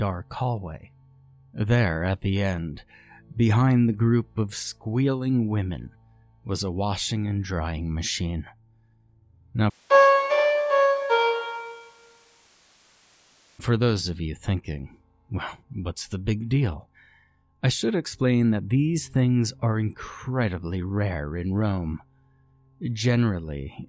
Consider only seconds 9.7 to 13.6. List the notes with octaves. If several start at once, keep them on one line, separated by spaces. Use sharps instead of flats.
C#5
D5
C#5
A#4